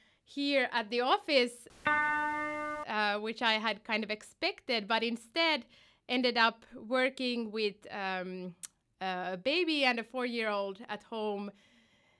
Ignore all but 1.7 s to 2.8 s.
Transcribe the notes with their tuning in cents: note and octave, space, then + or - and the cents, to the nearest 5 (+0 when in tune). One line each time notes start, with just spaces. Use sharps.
D4 +35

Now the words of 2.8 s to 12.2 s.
uh, which I had kind of expected, but instead ended up working with um, a baby and a four-year-old at home.